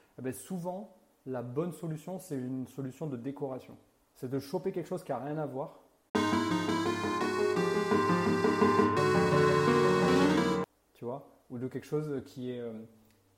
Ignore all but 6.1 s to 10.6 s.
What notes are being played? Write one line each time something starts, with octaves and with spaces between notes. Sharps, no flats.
G#2 D#4
G#2 E4
F3 D#4
G#2 E4
G#2 F4
G#2
G#2 F#4
G#3
F3 G4
G#3
G#2
F3
G#2
G#2
G#2
G#2
D3 F#4
F2
D3
D3
A#3
F#3
F2
C4
C#4
F#3 D4
D#4
A#3 E4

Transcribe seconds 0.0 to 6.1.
eh ben, souvent, la bonne solution, c'est une solution de décoration c'est de choper quelque chose qui a rien à voir,